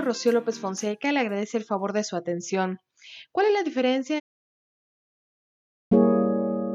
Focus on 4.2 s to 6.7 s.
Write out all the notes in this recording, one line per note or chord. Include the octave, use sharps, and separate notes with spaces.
G3 A#3 E4 G#4 C#5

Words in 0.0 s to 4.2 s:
Rocío López Fonseca le agradece el favor de su atención. ¿Cuál es la diferencia